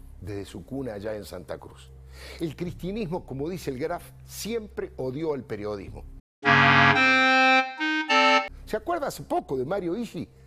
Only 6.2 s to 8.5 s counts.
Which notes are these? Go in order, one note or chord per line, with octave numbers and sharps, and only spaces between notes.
G2 C#3 A#3 C#4
C4 C5 G5
D#4
C4 A4 D5 A5 A#5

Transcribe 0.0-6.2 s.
desde su cuna allá en Santa Cruz. El cristinismo, como dice el Graf, siempre odió al periodismo.